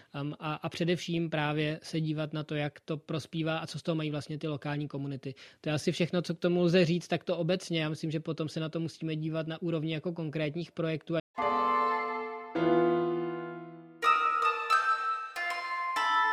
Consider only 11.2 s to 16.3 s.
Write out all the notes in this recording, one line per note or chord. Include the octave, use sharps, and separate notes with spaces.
B3 G#4 A4 D5 F5 A5 C6 D6
E3 B3 F4
A#4 D#6 E6
A5 D#6
E6 G6
F4
C6
A4 B5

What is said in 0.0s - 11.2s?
Um, a, a především právě se dívat na to, jak to prospívá a co z toho mají vlastně ty lokální komunity. To je asi všechno, co k tomu lze říct, tak to obecně. Já myslím, že potom se na to musíme dívat na úrovni jako konkrétních projektů a